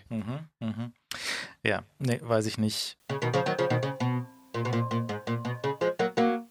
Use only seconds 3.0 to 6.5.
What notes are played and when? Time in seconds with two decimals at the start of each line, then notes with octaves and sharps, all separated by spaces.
3.09 C#3
3.22 B2 D#3
3.34 C#3 F3
3.46 D#3 F#3
3.59 C#3 F3
3.70 B2 D#3
3.83 C#3
4.00 B2
4.54 A#2
4.65 B2
4.73 A#2
4.91 A#2
5.09 G#2
5.27 A#2
5.45 B2
5.64 C#3
5.81 F3 G#3
5.99 F#3 A#3
6.17 F#3 A#3